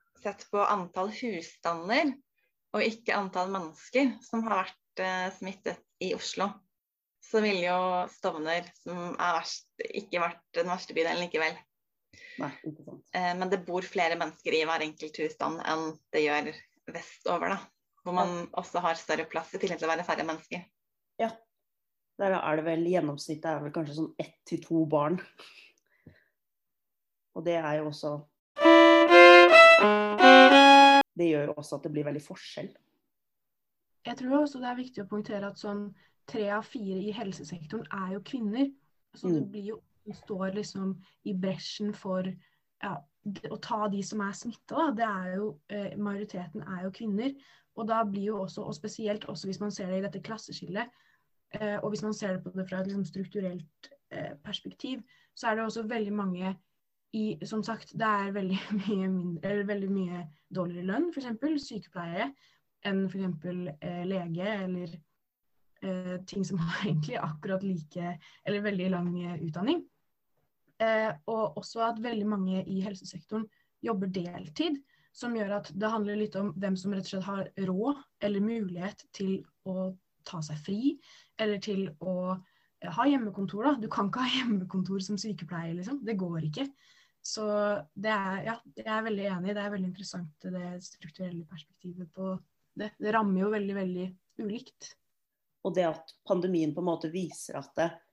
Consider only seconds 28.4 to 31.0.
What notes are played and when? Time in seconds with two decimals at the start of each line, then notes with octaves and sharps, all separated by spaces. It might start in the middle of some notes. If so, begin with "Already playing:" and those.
28.59 E4 D5
29.08 F4 C5
29.50 E5 E6
29.81 G#3
30.19 C4 F#4
30.51 C#4 G#5